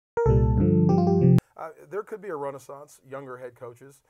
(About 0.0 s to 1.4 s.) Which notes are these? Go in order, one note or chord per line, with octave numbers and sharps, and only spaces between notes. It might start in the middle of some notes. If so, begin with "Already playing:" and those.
A#4
C2 A#2 G3 A4
G2 D3 F3
G2 F3 G4
F4
G4
C3 F3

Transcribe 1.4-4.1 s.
uh, there could be a renaissance, younger head coaches.